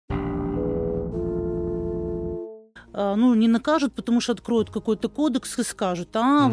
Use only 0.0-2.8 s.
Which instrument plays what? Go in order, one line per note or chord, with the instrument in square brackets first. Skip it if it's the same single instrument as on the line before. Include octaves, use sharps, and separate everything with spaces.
[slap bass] E1 A#1 D#2 [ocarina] D4 [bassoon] G4
[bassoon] E2
[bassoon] A3 [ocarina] F4